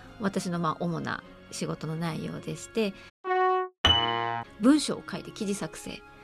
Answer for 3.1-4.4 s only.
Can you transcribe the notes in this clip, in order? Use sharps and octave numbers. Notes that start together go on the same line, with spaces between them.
F#4
A#2 F#7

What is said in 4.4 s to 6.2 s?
文章を書いて記事作成。